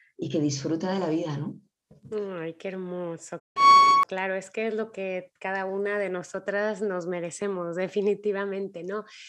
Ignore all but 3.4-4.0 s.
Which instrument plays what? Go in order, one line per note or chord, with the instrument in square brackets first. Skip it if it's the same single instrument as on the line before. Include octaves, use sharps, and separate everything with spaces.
[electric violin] C#6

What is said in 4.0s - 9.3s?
Claro, es que es lo que cada una de nosotras nos merecemos, definitivamente, ¿no?